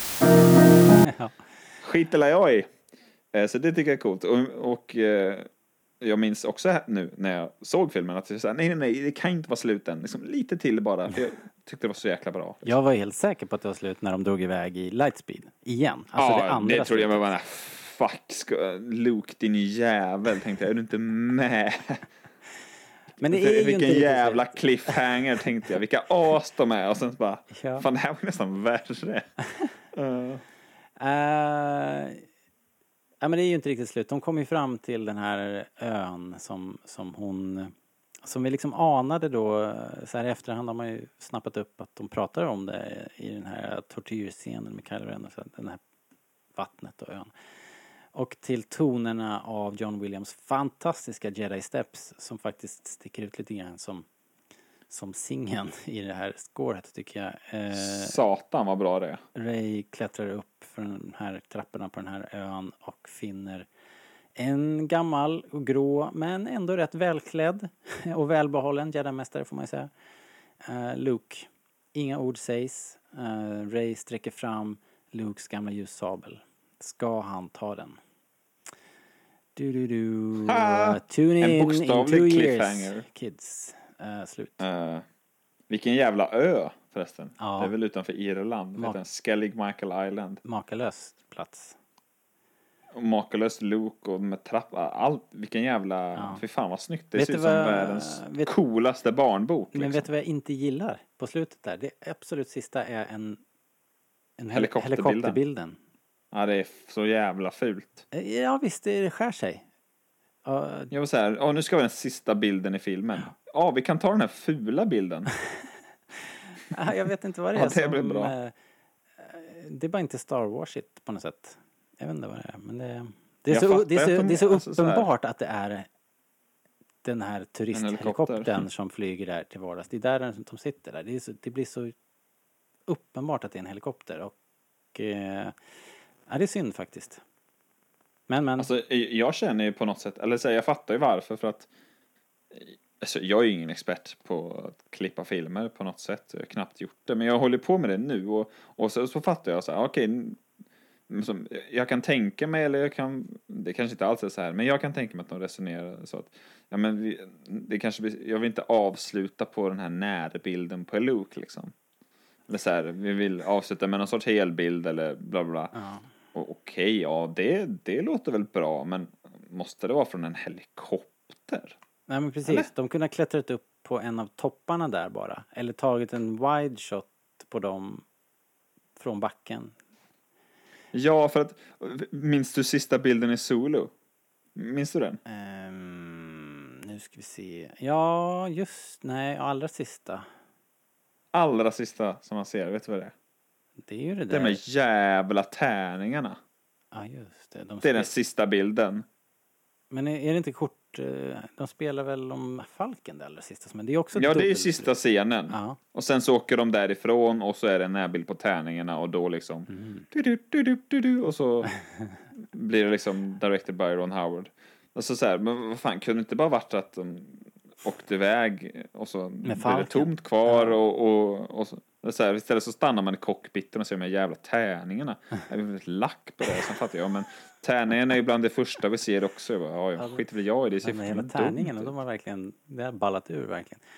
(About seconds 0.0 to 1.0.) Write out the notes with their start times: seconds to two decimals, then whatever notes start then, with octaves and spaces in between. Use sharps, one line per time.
0.21 C3 F3 A#3 D#4
0.55 C3 F3 A#3 D#4
0.89 G#3 D#4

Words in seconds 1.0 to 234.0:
Ja. Skiter jag i. Eh, Så det tycker jag är coolt. Och, och eh, jag minns också nu när jag såg filmen att jag sa nej, nej, nej, det kan inte vara slut än. Liksom, lite till bara. För jag tyckte det var så jäkla bra. Jag var helt säker på att det var slut när de drog iväg i lightspeed. Igen. Alltså ja, det andra det trodde jag var bara, fuck, ska, Luke din jävel, tänkte jag. Är du inte med? Men det är ju Vilken inte riktigt jävla slut. cliffhanger tänkte jag. Vilka as de är. Och sen bara, Ja. fan det här var nästan värre. Eh, Eh, ja men det är ju inte riktigt slut. De kommer ju fram till den här ön som, som hon... Som vi liksom anade då, så här i efterhand har man ju snappat upp att de pratar om det i den här tortyrscenen med Kylo Ren den här vattnet och ön. Och till tonerna av John Williams fantastiska Jedi Steps som faktiskt sticker ut lite grann som, som singen i det här scoret tycker jag. Eh, Satan vad bra det är. Ray klättrar upp för de här trapporna på den här ön och finner en gammal och grå men ändå rätt välklädd och välbehållen jedi-mästare får man ju säga. Eh, Luke. Inga ord sägs. Eh, Ray sträcker fram Lukes gamla ljussabel. Ska han ta den? Du, du, du. Ha! Tune in in two years, kids. Eh, slut. Eh, vilken jävla ö förresten. Ja. Det är väl utanför Irland. Ma- heter? Skellig Michael Island. Makalös plats. Och makalös Luke och med trappa. Allt. Vilken jävla. Ja. Fy fan vad snyggt. Det Vet ser ut som vad- världens vet- coolaste barnbok. Men liksom. vet du vad jag inte gillar på slutet där? Det absolut sista är en, en hel- Helikopterbilden. helikopterbilden. Ja det är så jävla fult. Eh, Ja visst, det skär sig. Ja, Jag var så här. Åh nu ska vi ha den sista bilden i filmen. Ja vi kan ta den här fula bilden. jag vet inte vad det är Ja, det som... bra. eh, Det är bara inte Star Warsigt på något sätt. Jag vet inte vad det är, men det... Det är, Jag så, det är så, de- det är så alltså så uppenbart att det är den här turisthelikoptern helikopter. som flyger där till vardags. Det är där de sitter där. Det, så, det blir så uppenbart att det är en helikopter och... Eh, ja, det är synd faktiskt. Men men. Alltså jag känner ju på något sätt. Eller så jag fattar ju varför. För att. Alltså, jag är ju ingen expert på att klippa filmer på något sätt. Jag har knappt gjort det. Men jag håller på med det nu. Och, och så, så fattar jag så här. Okej. som, jag kan tänka mig, eller jag kan, det kanske inte alls är så här, men jag kan tänka mig att de resonerar så att, ja men vi, det kanske jag vill inte avsluta på den här närbilden på Luke liksom. Eller så här, vi vill avsluta med någon sorts helbild eller bla bla bla. Ja. Okej, ja det, det låter väl bra, men måste det vara från en helikopter? Nej men precis, Eller? de kunde ha klättrat upp på en av topparna där bara. Eller tagit en wide shot på dem från backen. Ja, för att, minns du sista bilden i Zulu? Minns du den? Ehm, nu ska vi se. Ja, just, nej, allra sista. Allra sista som man ser, vet du vad det är? Det är ju det De där. med jävla tärningarna. Ja, just det. De Det är den sista bilden. Men är, det inte kort, eh, de spelar väl om Falken det allra sista? Men det är också Ja, det är ju sista scenen. Ja. Och sen så åker de därifrån och så är det en närbild på tärningarna och då liksom... Mm. Du, du, du, du, du, du, och så blir det liksom directed by Ron Howard. Och så här, men vad fan, kunde det inte bara varit att de åkte iväg och så blir det tomt kvar och, och, och så, det är så här, istället så stannar man i cockpiten och ser de här jävla tärningarna. Jag är väldigt lack på det. Sen fattar jag, men tärningarna är ju bland det första vi ser också. Jag bara, ja, jag skiter väl jag i det. Det Men hela tärningarna, ut. de har verkligen, det har ballat ur verkligen.